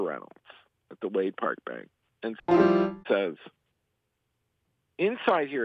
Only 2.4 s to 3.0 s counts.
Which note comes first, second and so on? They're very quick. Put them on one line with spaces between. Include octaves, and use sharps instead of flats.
F3 F4 E4 G4 G3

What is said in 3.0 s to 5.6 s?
says, "Inside here